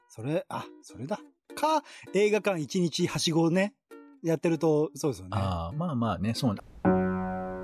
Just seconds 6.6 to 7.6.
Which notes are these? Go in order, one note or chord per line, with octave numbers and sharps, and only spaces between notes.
F#2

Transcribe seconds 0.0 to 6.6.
それ、あ、それだ。か、映画館一日はしごね、やってると、そうですよね。ああ、まあまあね、そうね。